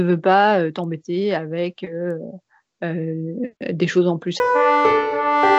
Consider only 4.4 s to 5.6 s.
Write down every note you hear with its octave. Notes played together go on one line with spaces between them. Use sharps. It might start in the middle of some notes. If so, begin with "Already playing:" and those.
Already playing: B4
D4
A4
D4
G4